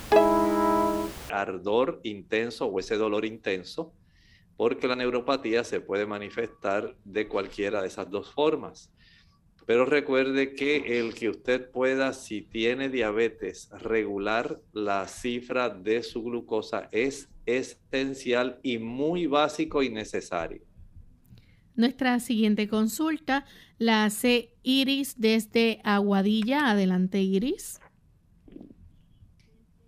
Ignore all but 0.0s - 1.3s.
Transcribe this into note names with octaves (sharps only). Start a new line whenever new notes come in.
G#3 D#4 E4 G#4 E5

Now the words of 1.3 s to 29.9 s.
ardor intenso o ese dolor intenso, porque la neuropatía se puede manifestar de cualquiera de esas dos formas. Pero recuerde que el que usted pueda, si tiene diabetes, regular la cifra de su glucosa es esencial y muy básico y necesario. Nuestra siguiente consulta la hace Iris desde Aguadilla. Adelante, Iris.